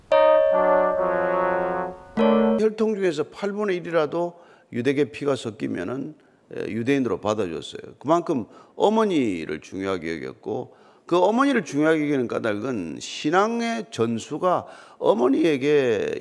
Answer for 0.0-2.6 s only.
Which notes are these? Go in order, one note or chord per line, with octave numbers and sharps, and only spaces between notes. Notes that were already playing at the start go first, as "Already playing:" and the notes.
D#4 C#5 D#5
F#3 D4
F2 F3 F#3
D3 A3 A#4 C#5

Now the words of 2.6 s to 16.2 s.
혈통 중에서 8분의 1이라도 유대계 피가 섞이면은 유대인으로 받아줬어요. 그만큼 어머니를 중요하게 여겼고 그 어머니를 중요하게 여기는 까닭은 신앙의 전수가 어머니에게